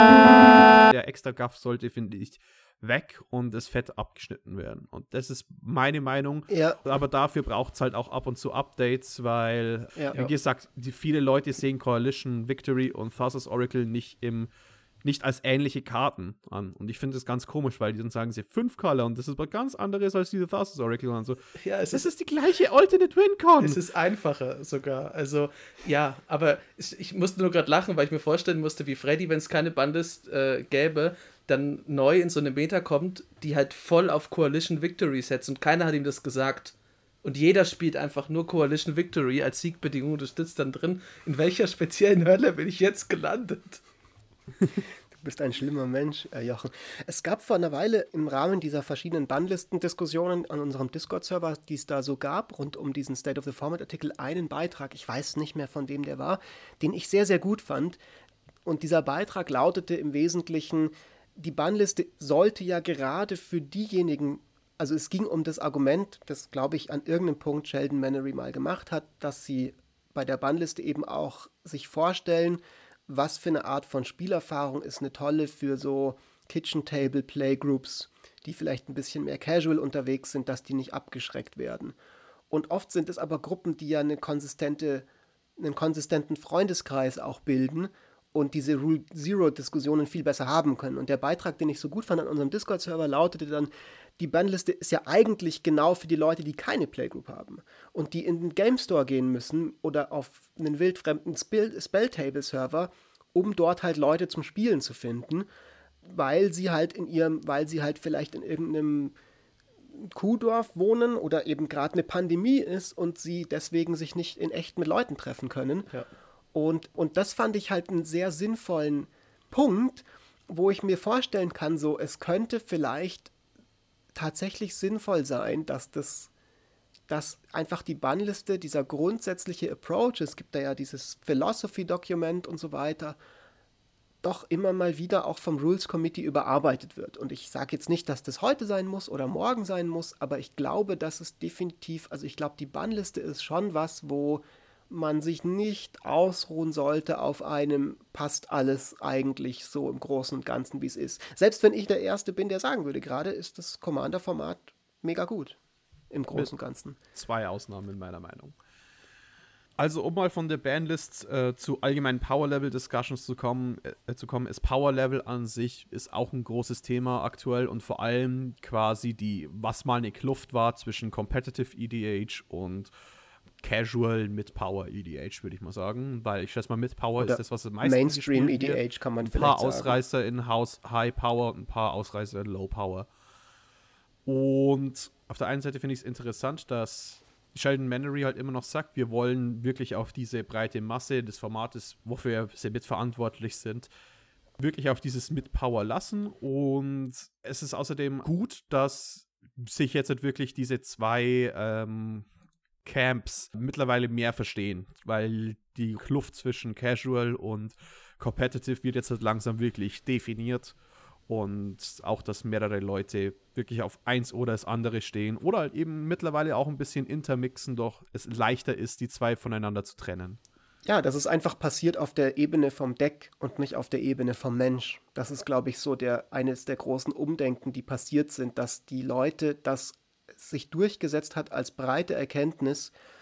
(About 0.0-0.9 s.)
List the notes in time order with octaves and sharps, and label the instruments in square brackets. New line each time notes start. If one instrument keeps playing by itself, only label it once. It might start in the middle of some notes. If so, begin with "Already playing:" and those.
Already playing: [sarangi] A3 [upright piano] A#3
[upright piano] C4
B3
B3
B3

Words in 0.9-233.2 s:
der extra Gaff sollte, finde ich, weg und das Fett abgeschnitten werden. Und das ist meine Meinung. Ja. Aber dafür braucht es halt auch ab und zu Updates, weil, ja. wie gesagt, die viele Leute sehen Coalition, Victory und Thassa's Oracle nicht im nicht als ähnliche Karten an. Und ich finde das ganz komisch, weil die dann sagen sie fünf Color und das ist was ganz anderes als diese Thassa's Oracle und so. Ja, es das ist, ist die gleiche Alternate Win-Con. Es ist einfacher sogar. Also, ja, aber ich, ich musste nur gerade lachen, weil ich mir vorstellen musste, wie Freddy, wenn es keine Bandes äh, gäbe, dann neu in so eine Meta kommt, die halt voll auf Coalition Victory setzt und keiner hat ihm das gesagt. Und jeder spielt einfach nur Coalition Victory als Siegbedingung. Du sitzt dann drin, in welcher speziellen Hölle bin ich jetzt gelandet? Du bist ein schlimmer Mensch, äh, Jochen. Es gab vor einer Weile im Rahmen dieser verschiedenen Bannlisten-Diskussionen an unserem Discord-Server, die es da so gab, rund um diesen State of the Format-Artikel, einen Beitrag, ich weiß nicht mehr von wem der war, den ich sehr, sehr gut fand. Und dieser Beitrag lautete im Wesentlichen, die Bannliste sollte ja gerade für diejenigen, also es ging um das Argument, das glaube ich an irgendeinem Punkt Sheldon Mannery mal gemacht hat, dass sie bei der Bannliste eben auch sich vorstellen, was für eine Art von Spielerfahrung ist eine tolle für so Kitchen Table Playgroups, die vielleicht ein bisschen mehr casual unterwegs sind, dass die nicht abgeschreckt werden. Und oft sind es aber Gruppen, die ja eine konsistente, einen konsistenten Freundeskreis auch bilden und diese Rule Zero-Diskussionen viel besser haben können. Und der Beitrag, den ich so gut fand an unserem Discord-Server, lautete dann, die Bandliste ist ja eigentlich genau für die Leute, die keine Playgroup haben und die in den Game Store gehen müssen oder auf einen wildfremden Spelltable-Server, um dort halt Leute zum Spielen zu finden, weil sie halt in ihrem, weil sie halt vielleicht in irgendeinem Kuhdorf wohnen oder eben gerade eine Pandemie ist und sie deswegen sich nicht in echt mit Leuten treffen können. Ja. Und, und das fand ich halt einen sehr sinnvollen Punkt, wo ich mir vorstellen kann, so es könnte vielleicht tatsächlich sinnvoll sein, dass das dass einfach die Bannliste, dieser grundsätzliche Approach, es gibt da ja dieses Philosophy-Dokument und so weiter, doch immer mal wieder auch vom Rules Committee überarbeitet wird. Und ich sage jetzt nicht, dass das heute sein muss oder morgen sein muss, aber ich glaube, dass es definitiv, also ich glaube, die Bannliste ist schon was, wo man sich nicht ausruhen sollte auf einem passt alles eigentlich so im Großen und Ganzen, wie es ist. Selbst wenn ich der Erste bin, der sagen würde, gerade ist das Commander-Format mega gut im Großen und Ganzen. Zwei Ausnahmen in meiner Meinung. Also, um mal von der Bandlist äh, zu allgemeinen Power-Level-Discussions zu kommen, äh, zu kommen, ist Power-Level an sich ist auch ein großes Thema aktuell und vor allem quasi die, was mal eine Kluft war zwischen Competitive EDH und Casual mit Power EDH, würde ich mal sagen, weil ich schätze mal mit Power Oder ist das, was am meisten Mainstream. EDH kann man Ein vielleicht paar sagen. Ausreißer in House High Power und ein paar Ausreißer in Low Power. Und auf der einen Seite finde ich es interessant, dass Sheldon Mannery halt immer noch sagt, wir wollen wirklich auf diese breite Masse des Formates, wofür sie mitverantwortlich sind, wirklich auf dieses Mit-Power lassen. Und es ist außerdem gut, dass sich jetzt halt wirklich diese zwei ähm, Camps mittlerweile mehr verstehen, weil die Kluft zwischen Casual und Competitive wird jetzt halt langsam wirklich definiert und auch, dass mehrere Leute wirklich auf eins oder das andere stehen oder halt eben mittlerweile auch ein bisschen intermixen, doch es leichter ist, die zwei voneinander zu trennen. Ja, das ist einfach passiert auf der Ebene vom Deck und nicht auf der Ebene vom Mensch. Das ist, glaube ich, so der eines der großen Umdenken, die passiert sind, dass die Leute das sich durchgesetzt hat als breite Erkenntnis.